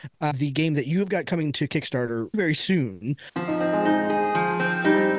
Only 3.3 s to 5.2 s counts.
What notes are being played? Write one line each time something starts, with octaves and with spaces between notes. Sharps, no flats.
F3 C4
D#4
C4 D#4
G#3
G#3 D#4
G#4
F3
C4
G3 D#4